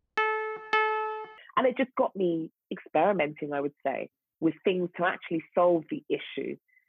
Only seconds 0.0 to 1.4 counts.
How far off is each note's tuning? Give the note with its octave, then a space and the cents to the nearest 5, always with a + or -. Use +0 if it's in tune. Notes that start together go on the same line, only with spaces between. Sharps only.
A4 -25
A4 -30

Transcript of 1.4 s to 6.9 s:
And it just got me experimenting, I would say with things to actually solve the issue